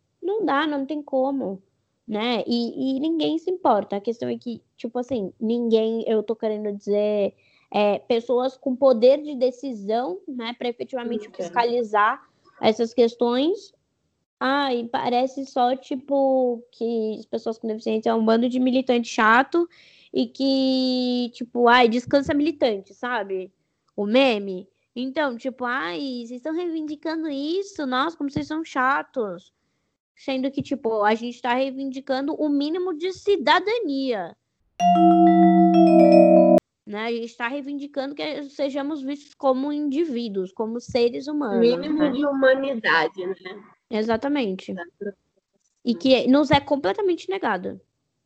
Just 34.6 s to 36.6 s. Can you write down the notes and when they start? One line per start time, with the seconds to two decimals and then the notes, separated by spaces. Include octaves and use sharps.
34.80 F#3 F5
34.95 E4
35.11 E4
35.27 F#3
35.43 F#3
35.58 F#3
35.74 E4 E5
35.87 B3 D#5
35.99 D5
36.04 F#3
36.12 D#5
36.21 E4
36.36 B3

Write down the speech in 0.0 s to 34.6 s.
Não dá, não tem como né? E, e ninguém se importa. A questão é que, tipo assim, ninguém, eu tô querendo dizer, é, pessoas com poder de decisão, né, para efetivamente fiscalizar essas questões. Ah, e parece só, tipo, que as pessoas com deficiência é um bando de militante chato e que, tipo, ai, descansa militante, sabe? O meme. Então, tipo, ai, vocês estão reivindicando isso? Nossa, como vocês são chatos sendo que, tipo, a gente está reivindicando o mínimo de cidadania,